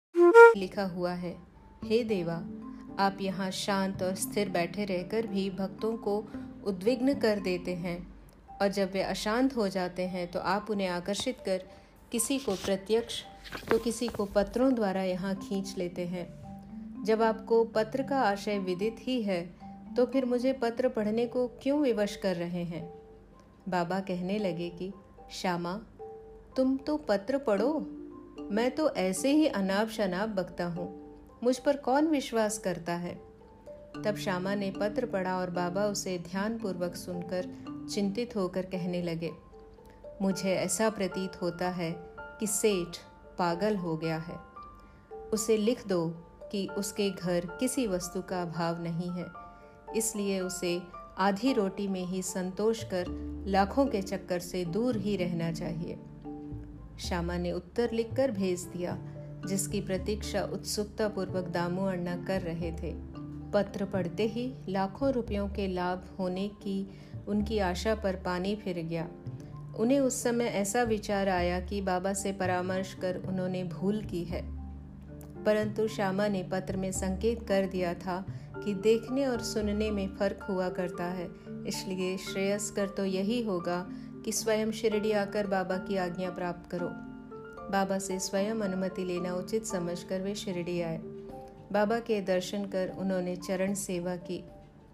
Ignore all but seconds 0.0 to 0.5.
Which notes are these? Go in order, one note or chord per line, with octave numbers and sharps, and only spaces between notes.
F4
A#4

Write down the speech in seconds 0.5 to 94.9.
लिखा हुआ है। हे देवा, आप यहाँ शांत और स्थिर बैठे रहकर भी भक्तों को उद्विग्न कर देते हैं। और जब वे अशांत हो जाते हैं तो आप उन्हें आकर्षित कर किसी को प्रत्यक्ष तो किसी को पत्रों द्वारा यहाँ खींच लेते हैं। जब आपको पत्र का आशय विदित ही है तो फिर मुझे पत्र पढ़ने को क्यों विवश कर रहे हैं? बाबा कहने लगे कि, श्यामा, तुम तो पत्र पढ़ो। मैं तो ऐसे ही अनाप शनाप बकता हूँ। मुझ पर कौन विश्वास करता है? तब श्यामा ने पत्र पढ़ा और बाबा उसे ध्यानपूर्वक सुनकर चिंतित होकर कहने लगे, मुझे ऐसा प्रतीत होता है कि सेठ पागल हो गया है। उसे लिख दो कि उसके घर किसी वस्तु का अभाव नहीं है। इसलिए उसे आधी रोटी में ही संतोष कर लाखों के चक्कर से दूर ही रहना चाहिए। श्यामा ने उत्तर लिखकर भेज दिया, जिसकी प्रतीक्षा उत्सुकता पूर्वक दामू अण्णा कर रहे थे। पत्र पढ़ते ही लाखों रुपयों के लाभ होने की उनकी आशा पर पानी फिर गया। उन्हें उस समय ऐसा विचार आया कि बाबा से परामर्श कर उन्होंने भूल की है। परंतु श्यामा ने पत्र में संकेत कर दिया था कि देखने और सुनने में फ़र्क हुआ करता है। इसलिए श्रेयस्कर तो यही होगा कि स्वयं शिरडी आकर बाबा की आज्ञा प्राप्त करो। बाबा से स्वयं अनुमति लेना उचित समझकर वे शिरडी आए। बाबा के दर्शन कर उन्होंने चरण सेवा की।